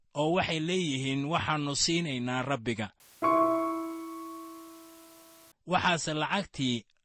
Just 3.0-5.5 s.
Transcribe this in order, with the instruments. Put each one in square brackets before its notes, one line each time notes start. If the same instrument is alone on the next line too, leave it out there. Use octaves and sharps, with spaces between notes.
[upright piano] E4 C6 C#6